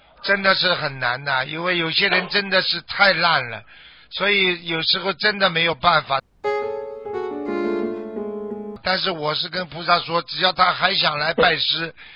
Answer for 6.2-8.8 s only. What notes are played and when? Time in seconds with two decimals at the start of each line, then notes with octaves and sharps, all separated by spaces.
6.44 G#4 C#5
6.62 A4
7.05 G#4
7.13 F#4 A4
7.31 D4
7.47 G#3 F4
7.64 A3
7.82 A3
8.16 G#3
8.51 G#3